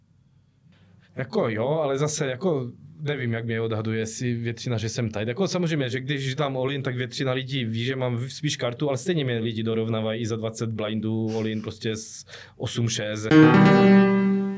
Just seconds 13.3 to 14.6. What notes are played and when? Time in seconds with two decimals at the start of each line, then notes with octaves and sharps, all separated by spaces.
13.31 D#3
13.42 B2
13.54 G3
13.65 G3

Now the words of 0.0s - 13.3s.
Jako jo, ale zase jako nevím, jak mě odhaduje, jestli většina, že jsem tady. Jako samozřejmě, že když tam Olin, tak většina lidí ví, že mám spíš kartu, ale stejně mě lidi dorovnávají i za 20 blindů Olin prostě z 8-6, ze